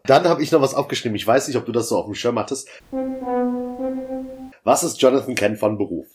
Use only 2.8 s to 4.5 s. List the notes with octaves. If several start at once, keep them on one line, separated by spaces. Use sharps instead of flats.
C4
B3
C4
C4